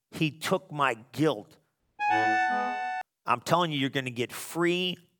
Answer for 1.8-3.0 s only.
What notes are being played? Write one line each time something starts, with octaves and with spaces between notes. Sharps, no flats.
G#5
A2 F#5 A5
G#3 B3